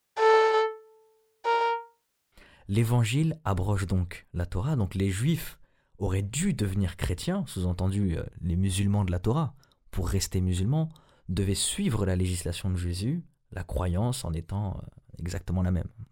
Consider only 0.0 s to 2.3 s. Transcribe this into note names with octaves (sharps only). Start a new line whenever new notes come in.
A4
A#4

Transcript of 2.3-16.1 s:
L'évangile abroge donc la Torah, donc les juifs auraient dû devenir chrétiens, sous-entendu euh, les musulmans de la Torah, pour rester musulmans, devaient suivre la législation de Jésus, la croyance en étant euh, exactement la même.